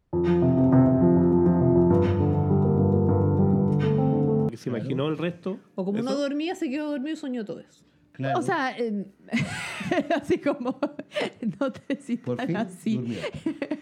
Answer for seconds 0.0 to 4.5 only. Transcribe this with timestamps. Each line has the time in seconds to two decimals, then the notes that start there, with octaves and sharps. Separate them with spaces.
0.13 F2
0.27 F3
0.42 C3
0.57 C3
0.72 C3
0.87 C3
1.01 F3
1.17 F2
1.32 F3
1.46 F3
1.61 C3
1.75 F2
1.90 G2
2.05 G2
2.20 D3
2.34 D3
2.50 G3
2.65 A#3
2.79 G2
2.93 A#3
3.09 G2
3.23 D3
3.39 G3
3.53 G2
3.68 D3
3.83 A3
3.98 C4
4.12 D3
4.28 A3